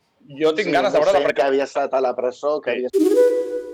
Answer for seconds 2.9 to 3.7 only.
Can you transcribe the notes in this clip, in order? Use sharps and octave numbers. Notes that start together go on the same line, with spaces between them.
G4
D#4
F#4
G#4
B4